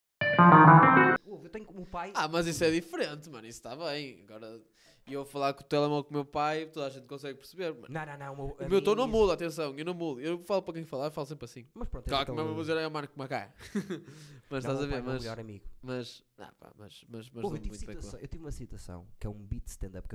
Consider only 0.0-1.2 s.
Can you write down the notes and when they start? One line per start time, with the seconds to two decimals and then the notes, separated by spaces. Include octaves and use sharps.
0.21 D5
0.39 F3
0.52 D#3
0.68 E3
0.83 C4
0.97 F#4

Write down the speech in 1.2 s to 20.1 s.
Ouve, eu tenho como o pai... Ah, mas isso é diferente, mano. Isso está bem. Agora, eu falar com o telemóvel com o meu pai, toda a gente consegue perceber. Mano. Não, não, não. O O a meu tom mim não muda, atenção, eu não mudo. Eu falo para quem falar, eu falo sempre assim. Mas pronto, é Claro que não vou dizer é o Marco Macá. mas não, estás o a ver, é o meu mas. melhor amigo. Mas. Ah, pá, mas. Mas. mas Ouve, eu, tive situação- eu tive uma situação, que é um beat stand-up que